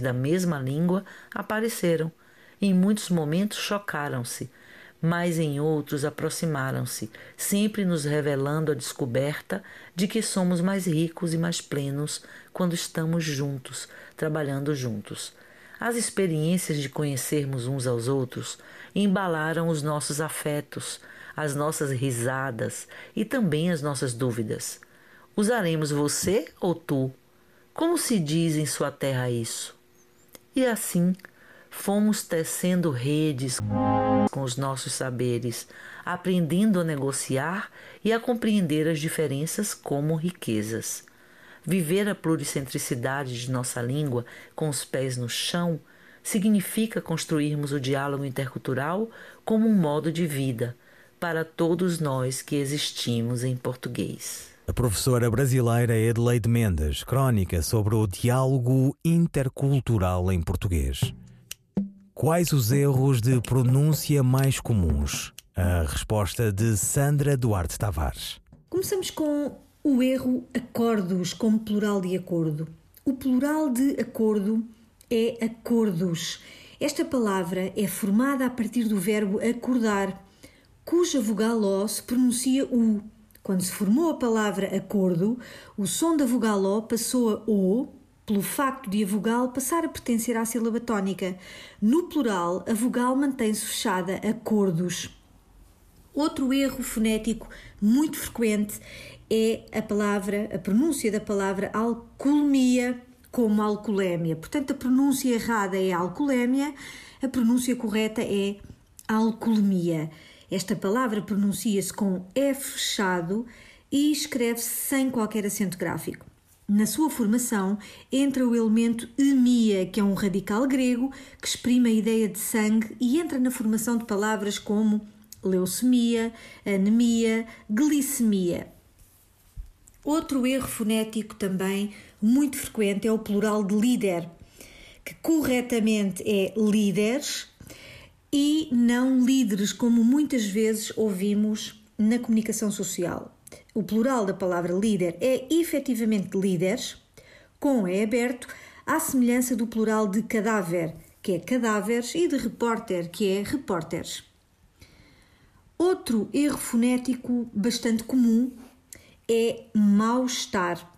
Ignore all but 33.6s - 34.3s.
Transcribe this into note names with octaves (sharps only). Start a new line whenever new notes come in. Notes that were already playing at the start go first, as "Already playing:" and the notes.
Already playing: G#1 G#2
G#3 C4